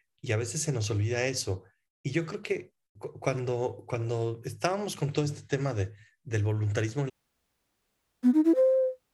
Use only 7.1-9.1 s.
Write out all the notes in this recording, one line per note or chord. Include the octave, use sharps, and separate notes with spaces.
B3
D#4
E4
C5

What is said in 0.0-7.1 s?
y a veces se nos olvida eso. Y yo creo que cuando, cuando estábamos con todo este tema de, del voluntarismo en